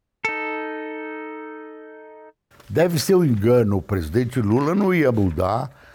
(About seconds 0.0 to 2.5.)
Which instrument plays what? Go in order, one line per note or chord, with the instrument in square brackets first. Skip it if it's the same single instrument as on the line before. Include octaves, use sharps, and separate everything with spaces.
[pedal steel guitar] D#4 A4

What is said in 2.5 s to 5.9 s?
Deve ser um engano, o presidente Lula não ia mudar